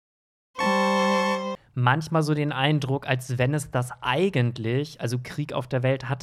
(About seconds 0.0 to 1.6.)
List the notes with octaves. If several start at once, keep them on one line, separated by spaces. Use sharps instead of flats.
G3 C5 A5 C#6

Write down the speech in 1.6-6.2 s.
manchmal so den Eindruck, als wenn es das eigentlich, also Krieg auf der Welt hat